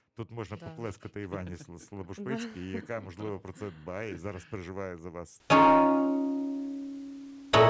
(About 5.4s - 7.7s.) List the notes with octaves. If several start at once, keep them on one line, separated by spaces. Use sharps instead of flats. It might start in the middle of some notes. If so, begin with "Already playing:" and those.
C#4 D#4 F4 C#5
A#2 E4 A4 C#5 D#5 B5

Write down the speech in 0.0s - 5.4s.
Тут можна Да. поплескати Івані Сл- Слобошпицькій, яка, можливо, про це дбає і зараз переживає за вас з